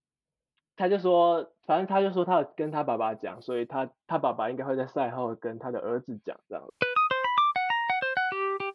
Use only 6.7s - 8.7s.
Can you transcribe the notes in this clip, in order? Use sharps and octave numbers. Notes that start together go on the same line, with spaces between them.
B4
D#6
C5
B5
D6
F#5
A#5
F#5
C5
F#5
G4
G4